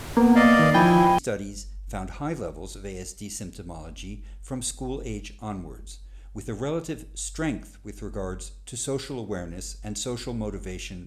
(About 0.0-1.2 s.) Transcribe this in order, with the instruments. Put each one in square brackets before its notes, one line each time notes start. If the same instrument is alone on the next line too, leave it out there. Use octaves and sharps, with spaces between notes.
[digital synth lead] A#3 [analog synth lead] B3
[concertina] D5 D#5 F5
[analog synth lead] D#3
[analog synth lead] F3 [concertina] E4 G#5 [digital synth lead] G5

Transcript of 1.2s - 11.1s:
studies found high levels of ASD symptomology from school age onwards, with a relative strength with regards to social awareness and social motivation